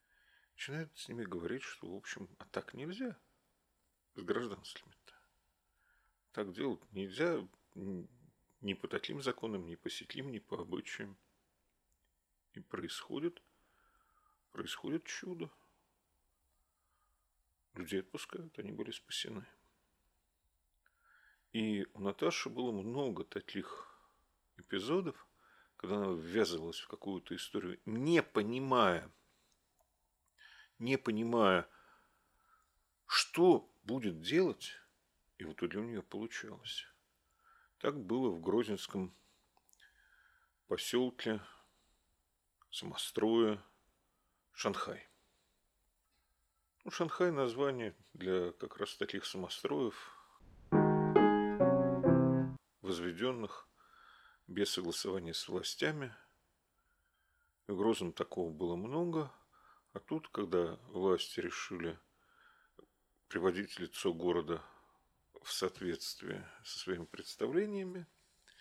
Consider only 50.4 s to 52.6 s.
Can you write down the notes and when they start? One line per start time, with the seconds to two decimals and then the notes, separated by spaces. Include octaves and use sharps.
50.72 D#3 G#3 D#4 F#4
51.16 G#3 D#4 G#4
51.60 C3 F#3 C#4 F#4
52.03 C3 E3 C4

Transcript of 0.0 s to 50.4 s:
Начинает с ними говорить, что, в общем, а так нельзя с гражданскими-то. Так делать нельзя, ни по таким законам, ни по сетим, ни по обычаям. И происходит, происходит чудо. Людей отпускают, они были спасены. И у Наташи было много таких эпизодов, когда она ввязывалась в какую-то историю, не понимая, не понимая, что будет делать, и в итоге у нее получалось. Так было в Грозинском поселке самостроя Шанхай. Ну, Шанхай название для как раз таких самостроев,